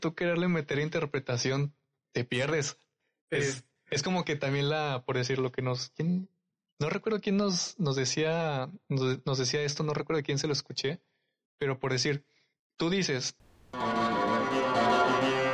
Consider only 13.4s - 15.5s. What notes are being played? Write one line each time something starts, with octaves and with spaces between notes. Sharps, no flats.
B2
A2
A2
G2
A2
C3
C3
B2
A2
B2
C3
C3